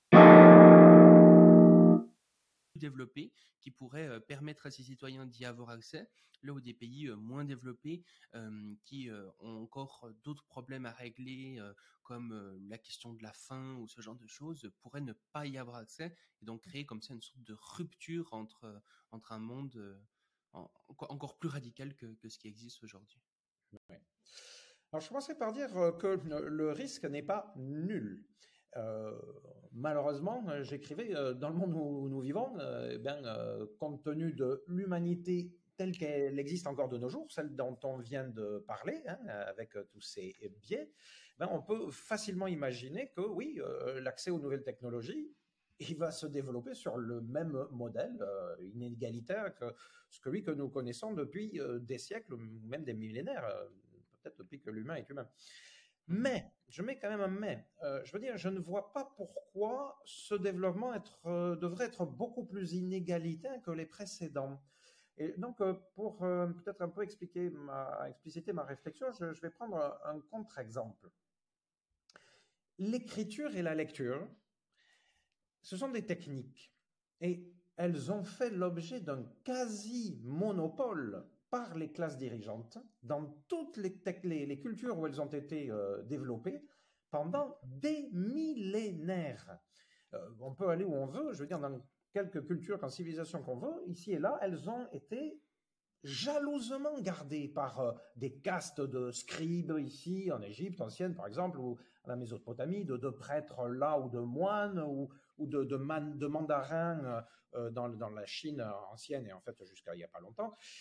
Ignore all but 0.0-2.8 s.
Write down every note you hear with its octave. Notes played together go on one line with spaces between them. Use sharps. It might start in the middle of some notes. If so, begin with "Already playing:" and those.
F3 A#3 D#4 G4 A4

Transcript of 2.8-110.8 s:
développés qui pourraient euh, permettre à ces citoyens d'y avoir accès, là où des pays euh, moins développés euh, qui ont encore d'autres problèmes à régler, comme la question de la faim ou ce genre de choses, pourraient ne pas y avoir accès et donc créer comme ça une sorte de rupture entre, un monde encore plus radical que, que ce qui existe aujourd'hui. Alors, je commencerai par dire que le risque n'est pas nul. Euh, malheureusement, j'écrivais euh, dans le monde où nous vivons, euh, euh, compte tenu de l'humanité telle qu'elle existe encore de nos jours, celle dont on vient de parler, hein, avec tous ces biais, ben, on peut facilement imaginer que oui, l'accès aux nouvelles technologies, il va se développer sur le même modèle inégalitaire que celui que nous connaissons depuis des siècles, même des millénaires peut-être depuis que l'humain est humain. Mmh. Mais, je mets quand même un mais, euh, je veux dire, je ne vois pas pourquoi ce développement euh, devrait être beaucoup plus inégalitaire que les précédents. Et donc, euh, pour peut-être un peu expliquer ma, expliciter ma réflexion, je, je vais prendre un contre-exemple. L'écriture et la lecture, ce sont des techniques. Et elles ont fait l'objet d'un quasi-monopole par les classes dirigeantes dans toutes les, cultures où elles ont été euh, développées pendant des millénaires. Euh, on peut aller où on veut, je veux dire, dans quelques cultures, en civilisation qu'on veut, ici et là, elles ont été jalousement gardées par euh, des castes de scribes ici, en Égypte ancienne par exemple, ou à la Mésopotamie, de, de prêtres là ou de moines, ou, ou de, de, de mandarins euh, euh, dans, la Chine ancienne et en fait jusqu'à il n'y a pas longtemps,